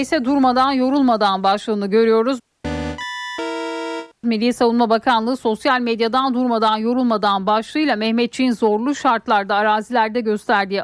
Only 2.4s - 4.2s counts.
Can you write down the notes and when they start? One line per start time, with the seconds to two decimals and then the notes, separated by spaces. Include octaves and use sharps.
2.64 D#2 B3 D4
2.98 B5 A6
3.38 E4 A#4